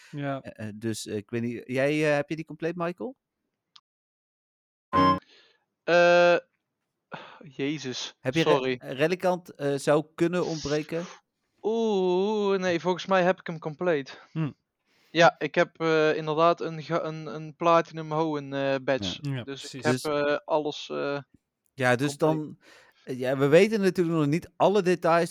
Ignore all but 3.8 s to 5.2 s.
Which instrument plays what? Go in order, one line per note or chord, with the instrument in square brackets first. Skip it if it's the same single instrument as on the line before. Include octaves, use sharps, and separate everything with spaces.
[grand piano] F#2 D#3 C#4 [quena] C6